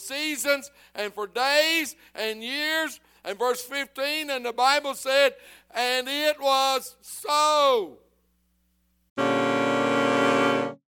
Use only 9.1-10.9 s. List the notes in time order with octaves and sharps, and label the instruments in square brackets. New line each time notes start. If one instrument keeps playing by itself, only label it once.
[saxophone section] A#2 D3 G3 A#3 C#4 G4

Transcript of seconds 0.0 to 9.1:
seasons and for days and years. And verse 15, and the Bible said, And it was so.